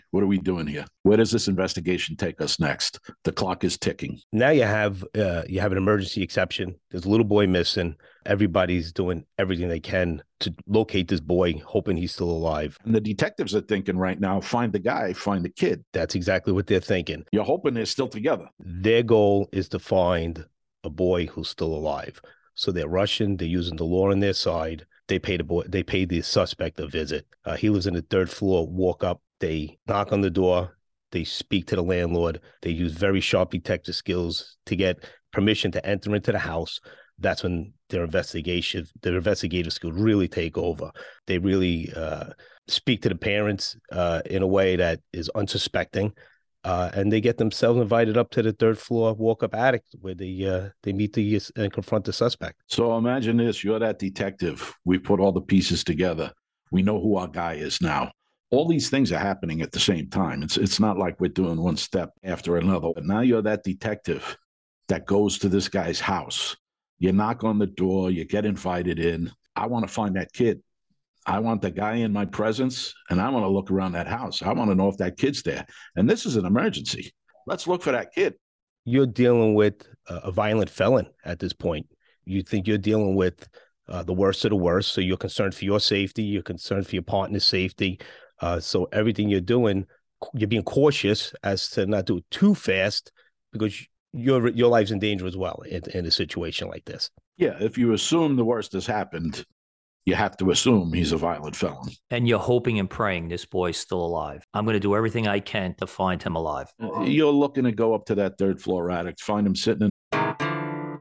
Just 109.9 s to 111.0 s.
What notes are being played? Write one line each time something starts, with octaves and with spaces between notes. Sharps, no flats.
A2 C3 D#3 E3 G#3
D3 E3 F3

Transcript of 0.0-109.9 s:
What are we doing here? Where does this investigation take us next? The clock is ticking. Now you have uh, you have an emergency exception. There's a little boy missing. Everybody's doing everything they can to locate this boy, hoping he's still alive. And the detectives are thinking right now, find the guy, find the kid. That's exactly what they're thinking. You're hoping they're still together. Their goal is to find a boy who's still alive. So they're rushing. They're using the law on their side they paid the boy. They paid the suspect a visit. Uh, he lives in the third floor. Walk up. They knock on the door. They speak to the landlord. They use very sharp detective skills to get permission to enter into the house. That's when their investigation, their investigative skills really take over. They really uh, speak to the parents uh, in a way that is unsuspecting. Uh, and they get themselves invited up to the third floor walk up attic where they uh, they meet the and confront the suspect. So imagine this: you're that detective. We put all the pieces together. We know who our guy is now. All these things are happening at the same time. It's it's not like we're doing one step after another. But now you're that detective that goes to this guy's house. You knock on the door. You get invited in. I want to find that kid. I want the guy in my presence and I want to look around that house. I want to know if that kid's there. And this is an emergency. Let's look for that kid. You're dealing with a violent felon at this point. You think you're dealing with uh, the worst of the worst. So you're concerned for your safety. You're concerned for your partner's safety. Uh, so everything you're doing, you're being cautious as to not do it too fast because your your life's in danger as well in, in a situation like this. Yeah, if you assume the worst has happened, you have to assume he's a violent felon. And you're hoping and praying this boy's still alive. I'm going to do everything I can to find him alive. Uh, you're looking to go up to that third floor attic, find him sitting in